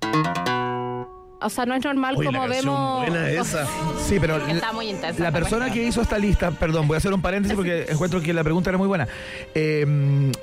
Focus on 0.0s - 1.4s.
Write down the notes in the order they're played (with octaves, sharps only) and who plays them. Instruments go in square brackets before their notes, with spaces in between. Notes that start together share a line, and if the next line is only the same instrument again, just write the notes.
[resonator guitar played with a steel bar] A2
D#3
F2
F2
B2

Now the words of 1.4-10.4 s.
o sea, no es normal Oye, como vemos. buena esa. Sí, pero Está muy intensa la persona cuestión. que hizo esta lista, perdón, voy a hacer un paréntesis porque encuentro que la pregunta era muy buena. Eh,